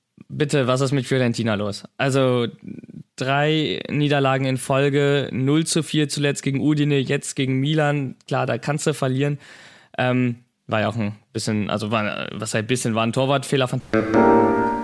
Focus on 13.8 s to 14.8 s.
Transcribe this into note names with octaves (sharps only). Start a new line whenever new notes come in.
A2
A2 A#3 D4 G4 A#4